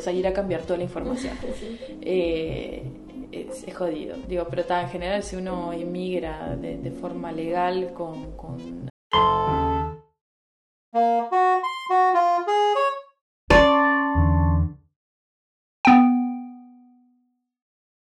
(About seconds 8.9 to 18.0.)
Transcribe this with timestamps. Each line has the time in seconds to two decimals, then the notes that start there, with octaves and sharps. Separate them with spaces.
9.13 F#1 A4 C6
9.47 D#2 C#3
10.94 A#3
11.32 F#4
11.64 C6
11.90 F#4
12.14 F4
12.47 G#4
12.75 C#5
13.50 C#4 D5 A5 C6 C#6
14.15 E2 D3
15.85 B3 G5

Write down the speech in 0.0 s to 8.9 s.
salir a cambiar toda la información. eh, es, jodido. Digo, pero está, en general si uno emigra de, forma legal, con,